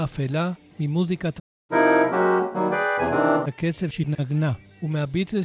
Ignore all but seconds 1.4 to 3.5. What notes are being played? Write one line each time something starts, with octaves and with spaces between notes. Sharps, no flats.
C3 F3 D#4 E4 A#4
F#3 G#3 A#3 C#4 F#4 G4
D#3 F#3 G3 A#3
G#4 B4 D5 G5
E2 C3 G#5
C3 D#3 E3 C4 D4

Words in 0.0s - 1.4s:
האפלה, ממוזיקת